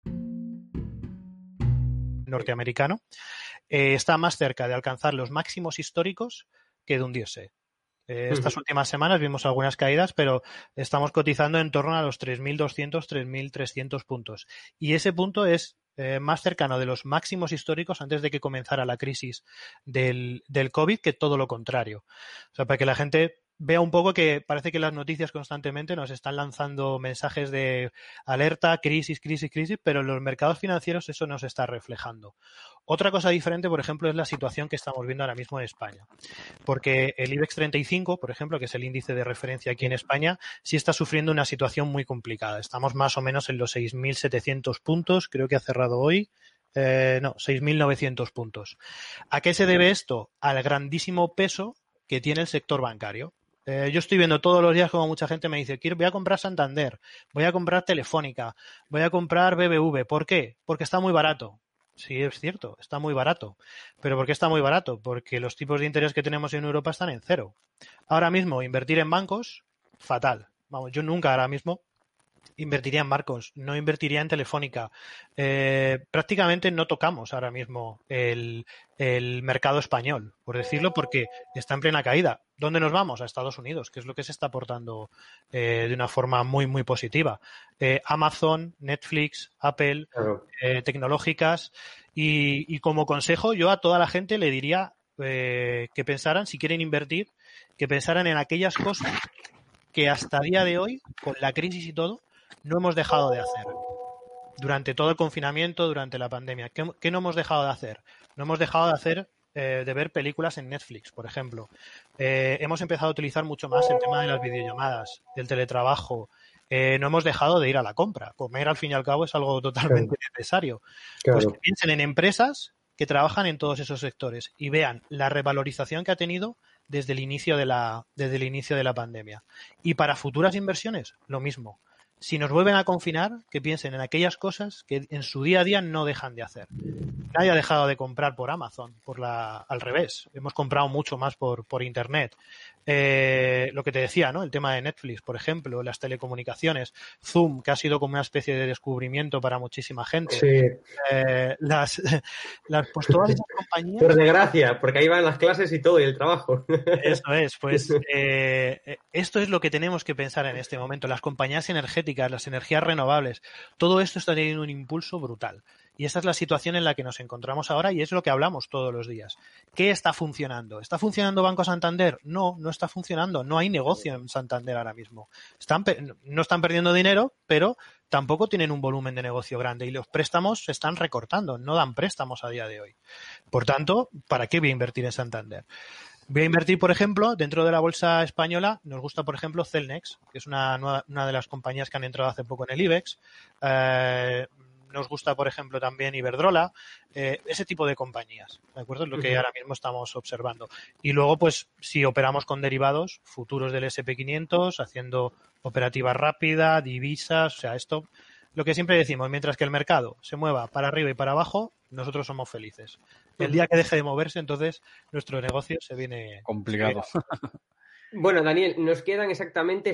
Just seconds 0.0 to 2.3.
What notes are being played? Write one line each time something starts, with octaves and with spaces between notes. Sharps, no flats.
F3 A#3
C2 A2
F#3
B1 B2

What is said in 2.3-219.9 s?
norteamericano, eh, está más cerca de alcanzar los máximos históricos que de hundirse. Eh, estas últimas semanas vimos algunas caídas, pero estamos cotizando en torno a los 3.200, 3.300 puntos. Y ese punto es eh, más cercano de los máximos históricos antes de que comenzara la crisis del, del COVID que todo lo contrario. O sea, para que la gente vea un poco que parece que las noticias constantemente nos están lanzando mensajes de alerta, crisis, crisis, crisis, pero en los mercados financieros eso no se está reflejando. Otra cosa diferente, por ejemplo, es la situación que estamos viendo ahora mismo en España. Porque el IBEX 35, por ejemplo, que es el índice de referencia aquí en España, sí está sufriendo una situación muy complicada. Estamos más o menos en los 6.700 puntos, creo que ha cerrado hoy. Eh, no, 6.900 puntos. ¿A qué se debe esto? Al grandísimo peso que tiene el sector bancario. Eh, yo estoy viendo todos los días como mucha gente me dice, quiero, voy a comprar Santander, voy a comprar Telefónica, voy a comprar BBV. ¿Por qué? Porque está muy barato. Sí, es cierto, está muy barato. ¿Pero por qué está muy barato? Porque los tipos de interés que tenemos en Europa están en cero. Ahora mismo, invertir en bancos, fatal. Vamos, yo nunca ahora mismo invertiría en Marcos, no invertiría en Telefónica. Eh, prácticamente no tocamos ahora mismo el, el, mercado español, por decirlo, porque está en plena caída. ¿Dónde nos vamos? A Estados Unidos, que es lo que se está aportando eh, de una forma muy, muy positiva. Eh, Amazon, Netflix, Apple, claro. Eh, tecnológicas. Y, y, como consejo, yo a toda la gente le diría eh, que pensaran, si quieren invertir, que pensaran en aquellas cosas que hasta día de hoy, con la crisis y todo, no hemos dejado de hacer. Durante todo el confinamiento, durante la pandemia. ¿Qué, qué no hemos dejado de hacer? No hemos dejado de hacer, eh, de ver películas en Netflix, por ejemplo. Eh, hemos empezado a utilizar mucho más el tema de las videollamadas, del teletrabajo. Eh, no hemos dejado de ir a la compra. Comer, al fin y al cabo, es algo totalmente claro. necesario. Claro. Pues que piensen en empresas que trabajan en todos esos sectores y vean la revalorización que ha tenido desde el inicio de la, desde el inicio de la pandemia. Y para futuras inversiones, lo mismo si nos vuelven a confinar, que piensen en aquellas cosas que en su día a día no dejan de hacer. Nadie ha dejado de comprar por Amazon, por la, al revés. Hemos comprado mucho más por, por Internet. Eh, lo que te decía, ¿no? El tema de Netflix, por ejemplo, las telecomunicaciones, Zoom, que ha sido como una especie de descubrimiento para muchísima gente. Sí. Eh, las, las, pues todas esas compañías. Por desgracia, porque ahí van las clases y todo, y el trabajo. Eso es, pues eh, esto es lo que tenemos que pensar en este momento. Las compañías energéticas, las energías renovables, todo esto está teniendo un impulso brutal. Y esa es la situación en la que nos encontramos ahora y es lo que hablamos todos los días. ¿Qué está funcionando? ¿Está funcionando Banco Santander? No, no está funcionando. No hay negocio en Santander ahora mismo. No están perdiendo dinero, pero tampoco tienen un volumen de negocio grande y los préstamos se están recortando. No dan préstamos a día de hoy. Por tanto, ¿para qué voy a invertir en Santander? Voy a invertir, por ejemplo, dentro de la bolsa española, nos gusta, por ejemplo, Celnex, que es una de las compañías que han entrado hace poco en el IBEX. Eh, nos gusta, por ejemplo, también Iberdrola, eh, ese tipo de compañías, ¿de acuerdo? Es lo que uh -huh. ahora mismo estamos observando. Y luego, pues, si operamos con derivados, futuros del SP500, haciendo operativa rápida, divisas, o sea, esto, lo que siempre decimos, mientras que el mercado se mueva para arriba y para abajo, nosotros somos felices. El día que deje de moverse, entonces, nuestro negocio se viene... Complicado. Se viene bueno, Daniel, nos quedan exactamente